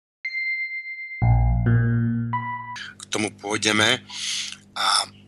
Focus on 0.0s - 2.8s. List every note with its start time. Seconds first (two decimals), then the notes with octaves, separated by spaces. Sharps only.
0.25 C7
1.22 A#1
1.66 A#2
2.33 B5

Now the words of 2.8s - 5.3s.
k tomu pôjdeme a